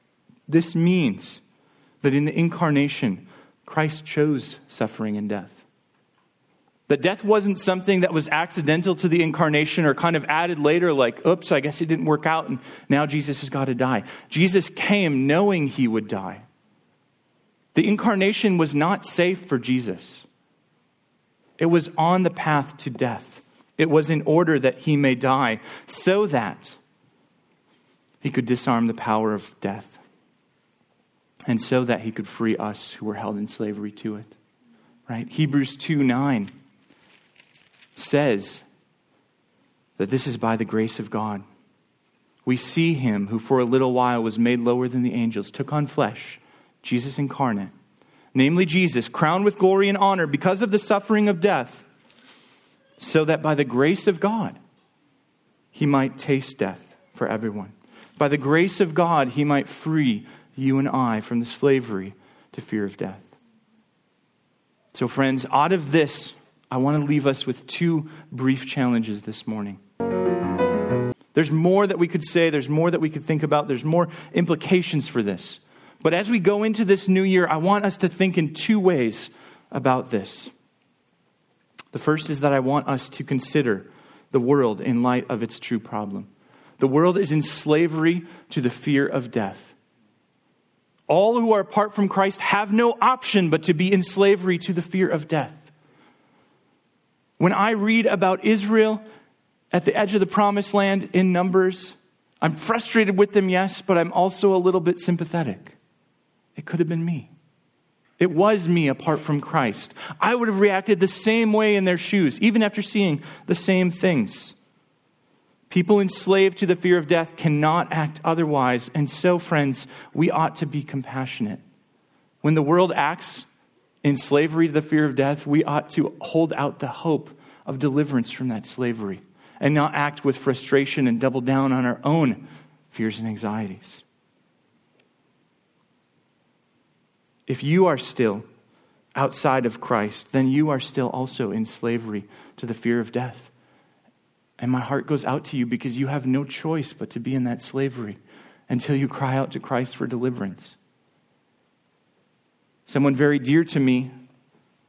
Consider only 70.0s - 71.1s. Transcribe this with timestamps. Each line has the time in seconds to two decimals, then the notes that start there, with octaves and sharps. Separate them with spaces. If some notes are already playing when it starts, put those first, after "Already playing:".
Already playing: F#2 C#3 A#3 A#4
70.11 F#3
70.26 F3
70.43 F#2
70.58 B3 B4
70.73 G#3
70.89 B2 B4